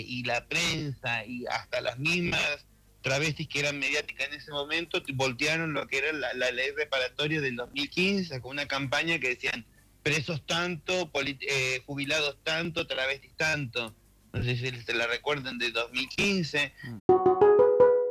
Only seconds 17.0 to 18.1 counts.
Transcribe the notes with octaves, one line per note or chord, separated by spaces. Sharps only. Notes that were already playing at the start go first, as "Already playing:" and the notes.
F#4
F#4
G#4
B4
B4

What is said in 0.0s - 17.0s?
y la prensa, y hasta las mismas travestis que eran mediáticas en ese momento voltearon lo que era la, ley reparatoria del 2015 con una campaña que decían presos tanto, eh, jubilados tanto, travestis tanto. No sé si se la recuerdan de 2015 mm.